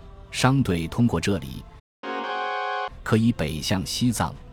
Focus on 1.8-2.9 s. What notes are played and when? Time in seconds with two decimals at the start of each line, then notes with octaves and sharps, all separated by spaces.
2.03 A#3 C#4 F#4 G#4 C5
2.24 G#4 C5 C#5 F#5 G5